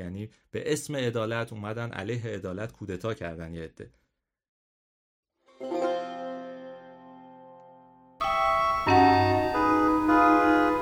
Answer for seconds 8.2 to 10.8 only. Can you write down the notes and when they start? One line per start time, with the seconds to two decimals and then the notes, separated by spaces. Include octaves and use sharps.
8.21 E5 G5 C#6 D#6
8.87 G2 C#4 D#4 F#4 F#5 A5 A#5
9.54 D#4 G#4 B4
10.08 F4 G#4 B4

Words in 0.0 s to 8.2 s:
یعنی به اسم عدالت اومدن علیه عدالت کودتا کردن یه عده.